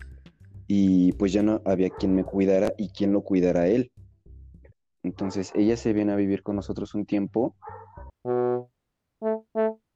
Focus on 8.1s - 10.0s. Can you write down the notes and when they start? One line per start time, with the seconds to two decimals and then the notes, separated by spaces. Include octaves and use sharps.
8.26 B2
9.22 A3
9.56 A3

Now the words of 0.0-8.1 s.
y pues ya no había quien me cuidara y quien lo cuidara a él. Entonces ella se viene a vivir con nosotros un tiempo